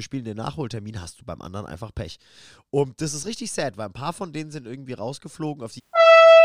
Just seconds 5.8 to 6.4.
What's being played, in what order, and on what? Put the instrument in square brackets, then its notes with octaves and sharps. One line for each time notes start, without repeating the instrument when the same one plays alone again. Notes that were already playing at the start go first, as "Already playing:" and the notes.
[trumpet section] E5